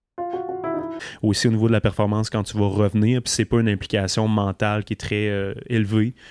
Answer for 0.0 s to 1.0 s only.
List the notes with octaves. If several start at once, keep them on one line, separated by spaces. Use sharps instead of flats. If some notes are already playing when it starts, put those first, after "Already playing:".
F4
F#4
F#4
E4
D#4
E4